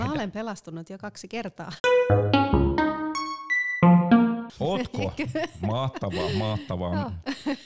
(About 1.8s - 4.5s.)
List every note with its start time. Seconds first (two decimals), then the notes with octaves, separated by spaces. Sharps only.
1.84 B4
2.10 G#2
2.34 C#4
2.53 C#2
2.78 D#4
3.15 C#6
3.50 B6
3.83 F3
4.11 A#3